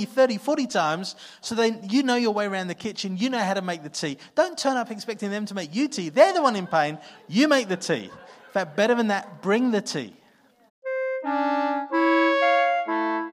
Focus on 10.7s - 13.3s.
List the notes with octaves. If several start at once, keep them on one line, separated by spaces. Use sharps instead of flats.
C5
C#4 D4
E4 C#5
F5
A3 E4